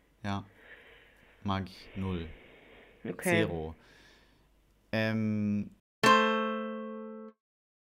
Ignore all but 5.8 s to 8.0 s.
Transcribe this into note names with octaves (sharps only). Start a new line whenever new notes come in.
A3 C5